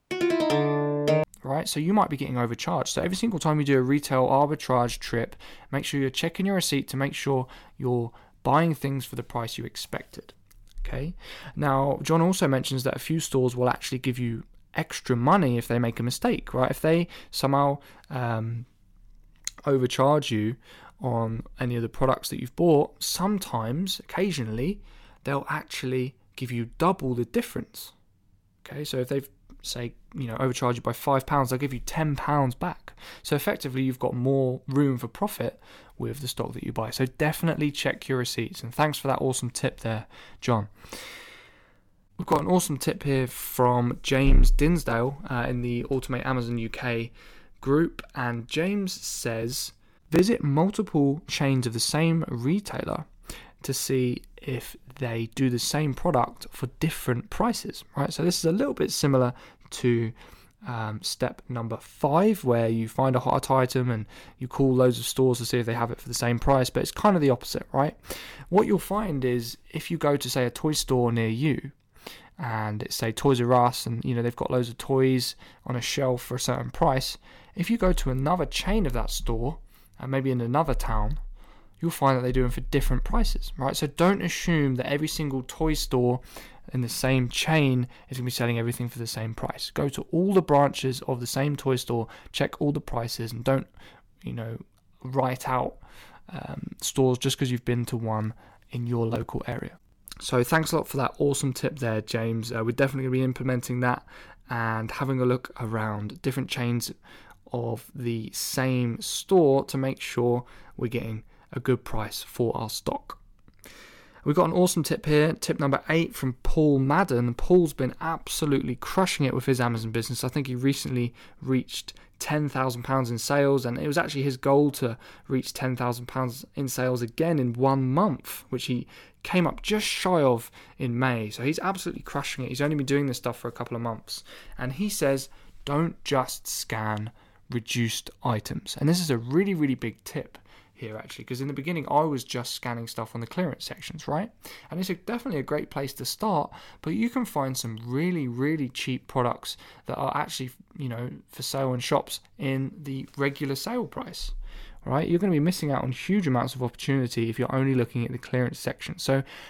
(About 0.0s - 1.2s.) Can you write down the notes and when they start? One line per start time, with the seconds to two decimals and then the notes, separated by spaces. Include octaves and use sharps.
0.11 F#4
0.21 F4
0.30 E4
0.40 D#4
0.50 D3 D4
1.08 D#3 D#4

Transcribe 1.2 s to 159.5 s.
Right, so you might be getting overcharged. So every single time you do a retail arbitrage trip, make sure you're checking your receipt to make sure you're buying things for the price you expected. Okay. Now, John also mentions that a few stores will actually give you extra money if they make a mistake, right? If they somehow um, overcharge you on any of the products that you've bought, sometimes, occasionally, they'll actually give you double the difference. Okay, so if they've say you know overcharge you by five pounds, they'll give you ten pounds back. So effectively, you've got more room for profit with the stock that you buy. So definitely check your receipts. And thanks for that awesome tip there, John. We've got an awesome tip here from James Dinsdale uh, in the Automate Amazon UK group, and James says visit multiple chains of the same retailer to see if they do the same product for different prices, right? So this is a little bit similar to um, step number five, where you find a hot item and you call loads of stores to see if they have it for the same price, but it's kind of the opposite, right? What you'll find is if you go to, say, a toy store near you, and it's say Toys R Us, and you know they've got loads of toys on a shelf for a certain price. If you go to another chain of that store, and maybe in another town, you'll find that they do them for different prices, right? So don't assume that every single toy store in the same chain is going to be selling everything for the same price. Go to all the branches of the same toy store, check all the prices, and don't, you know, write out um, stores just because you've been to one in your local area. So thanks a lot for that awesome tip there, James. Uh, we're definitely going to be implementing that and having a look around different chains of the same store to make sure we're getting a good price for our stock. We've got an awesome tip here, tip number eight from Paul Madden. Paul's been absolutely crushing it with his Amazon business. I think he recently reached £10,000 in sales, and it was actually his goal to reach £10,000 in sales again in one month, which he came up just shy of in May. So he's absolutely crushing it. He's only been doing this stuff for a couple of months. And he says, don't just scan reduced items. And this is a really, really big tip here actually because in the beginning I was just scanning stuff on the clearance sections, right? And it's a, definitely a great place to start, but you can find some really really cheap products that are actually, you know, for sale in shops in the regular sale price. Right? You're going to be missing out on huge amounts of opportunity if you're only looking at the clearance section. So